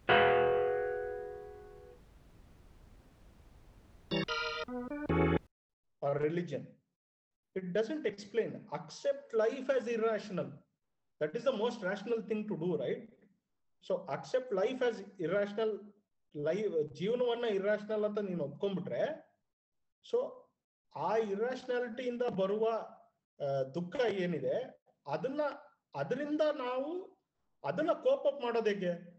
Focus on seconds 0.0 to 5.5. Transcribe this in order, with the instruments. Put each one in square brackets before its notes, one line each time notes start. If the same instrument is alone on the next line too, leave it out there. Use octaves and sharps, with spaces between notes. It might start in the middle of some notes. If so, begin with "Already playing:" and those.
[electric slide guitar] F#4 G#4 B4 F5
[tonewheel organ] E3 G3 C#5 A#5 A6
A#4 D#5 B5 F6
B3
D4
E2 E3 C#4 F#4 G#4 A4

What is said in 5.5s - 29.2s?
or religion it doesn't explain accept life as irrational. That is the most rational thing to do right so accept life as irrational, life ಜೀವನವನ್ನ irrational ಅಂತ ನೀನು ಒಪ್ಕೊಂಡ್ಬಿಟ್ರೆ so ಆ ಇರ್ರಾಷನಾಲಿಟಿಯಿಂದ ಬರುವ ದುಃಖ ಏನಿದೆ ಅದನ್ನ ಅದರಿಂದ ನಾವು ಅದನ್ನ ಕೋಪಪ್ ಮಾಡೋದು ಹೇಗೆ?